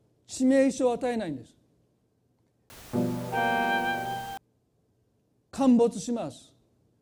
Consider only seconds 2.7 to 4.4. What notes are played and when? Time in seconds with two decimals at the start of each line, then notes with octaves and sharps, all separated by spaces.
2.93 B2 F3 G3
3.32 A#3 G5
4.04 G5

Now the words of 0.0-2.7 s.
致命傷を与えないんです。